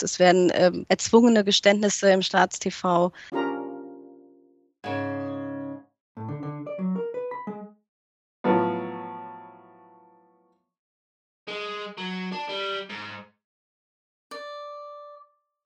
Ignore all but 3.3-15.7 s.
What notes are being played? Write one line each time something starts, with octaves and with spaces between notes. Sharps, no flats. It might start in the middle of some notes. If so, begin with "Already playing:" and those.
C#4 D4 F4 G4 A#4 A#5
G#2 C#3
A2
D3
D3
D5
F#3
A#4
B4
B5
G#3
A2 F3 F#3 B3
G#3
F#3
D4
G3
G#2
D5